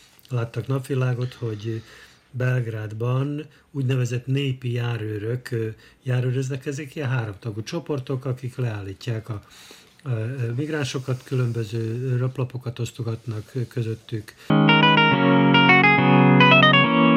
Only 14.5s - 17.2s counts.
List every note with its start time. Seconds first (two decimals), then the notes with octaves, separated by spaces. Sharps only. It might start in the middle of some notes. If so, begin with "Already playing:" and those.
Already playing: D#3 G#3 C#4
14.69 A#4
14.83 B4
14.97 A#4
15.11 C#3 F#3 A#3 C#4
15.54 A#4
15.69 F#4
15.84 G#4
15.98 C#3 F#3 B3
16.40 B4
16.51 E5
16.63 D#5
16.73 C#5
16.84 E3 A#3 C#4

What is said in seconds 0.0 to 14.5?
láttak napvilágot, hogy Belgrádban úgynevezett népi járőrök járőröznek, ezek ilyen háromtagú csoportok, akik leállítják a, migránsokat, különböző raplapokat osztogatnak közöttük,